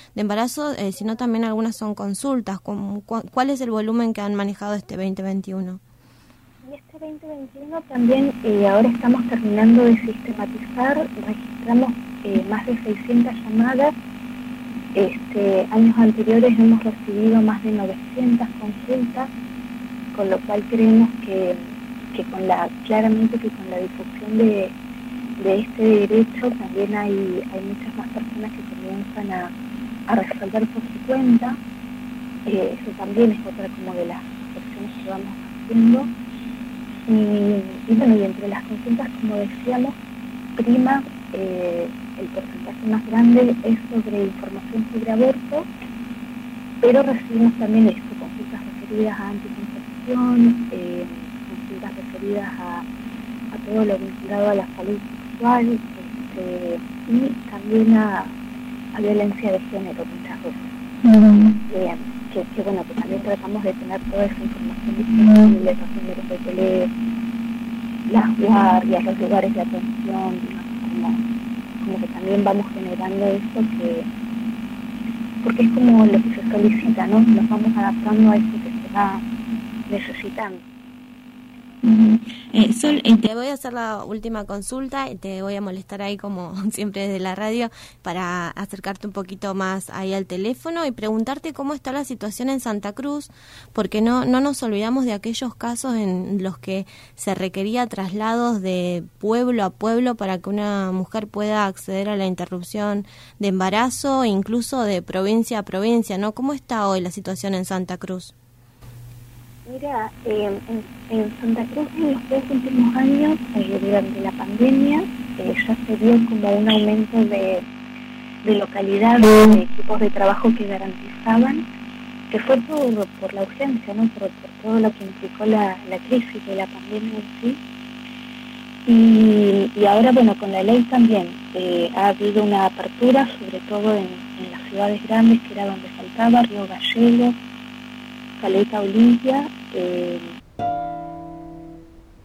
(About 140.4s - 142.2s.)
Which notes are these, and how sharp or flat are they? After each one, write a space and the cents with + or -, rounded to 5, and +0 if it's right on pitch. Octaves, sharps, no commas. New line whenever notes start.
E3 +0 D4 +10 F5 +5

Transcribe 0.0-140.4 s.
de embarazo, eh, sino también algunas son consultas. ¿Cuál es el volumen que han manejado este 2021? Y este 2021 también, eh, ahora estamos terminando de sistematizar, registramos eh, más de 600 llamadas. Este, años anteriores hemos recibido más de 900 consultas, con lo cual creemos que, con la, claramente que con la difusión de, este derecho también hay, hay muchas más personas que comienzan a, a resolver por su cuenta. Eh, eso también es otra como de las opciones que vamos haciendo y, bueno, y entre las consultas, como decíamos, prima eh, el porcentaje más grande es sobre información sobre aborto, pero recibimos también esto, consultas referidas a anticoncepción, eh, consultas referidas a, todo lo vinculado a la salud sexual este, y también a, violencia de género muchas veces que, bueno, que también tratamos de tener toda esa información disponible, los números de teléfono, las guardias, los lugares de atención, como, como que también vamos generando eso que, porque es como lo que se solicita, ¿no? Nos vamos adaptando a eso que se va necesitando. Eh, Sol, eh, te voy a hacer la última consulta y te voy a molestar ahí como siempre desde la radio para acercarte un poquito más ahí al teléfono y preguntarte cómo está la situación en Santa Cruz, porque no, no nos olvidamos de aquellos casos en los que se requería traslados de pueblo a pueblo para que una mujer pueda acceder a la interrupción de embarazo, incluso de provincia a provincia, ¿no? ¿Cómo está hoy la situación en Santa Cruz? Mira, en, Santa Cruz en los dos últimos años, eh, durante la pandemia, eh, ya se vio como un aumento de, de localidades, de equipos de trabajo que garantizaban, que fue por, por la urgencia, ¿no? por, todo lo que implicó la, crisis de la pandemia en sí. Y, ahora, bueno, con la ley también eh, ha habido una apertura, sobre todo en, en las ciudades grandes, que era donde faltaba, Río Gallegos, Caleta Olimpia eh,